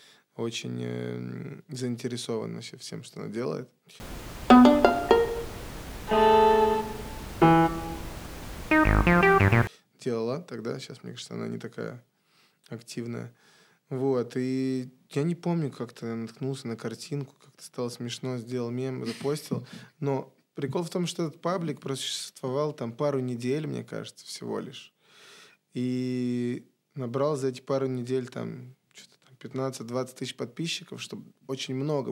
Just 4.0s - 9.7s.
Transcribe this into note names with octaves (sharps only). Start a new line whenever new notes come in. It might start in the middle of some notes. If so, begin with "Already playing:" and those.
B3
D4
F5
A#4
A3 G#4 A4
E3
D#4
G#1
F3
G4
G2
A#2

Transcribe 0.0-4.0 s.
очень э, заинтересован вообще всем, что она делает.